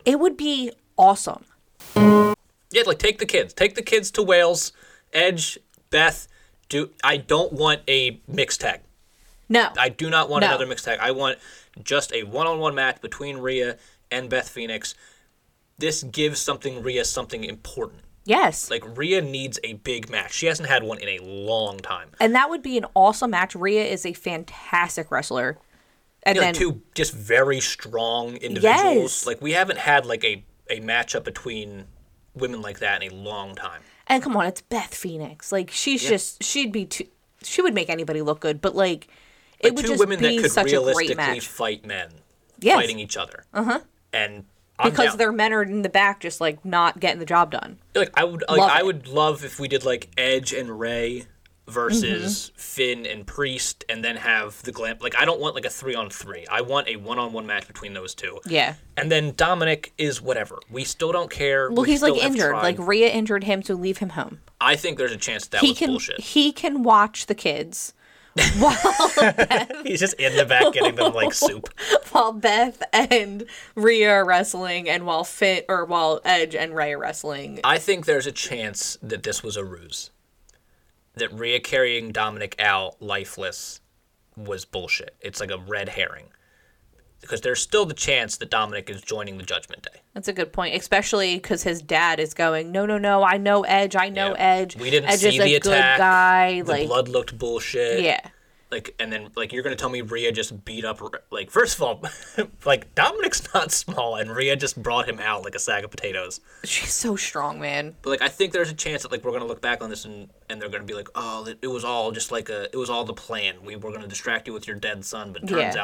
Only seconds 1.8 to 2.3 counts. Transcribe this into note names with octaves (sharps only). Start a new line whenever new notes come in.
G#3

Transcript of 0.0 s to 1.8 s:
it would be awesome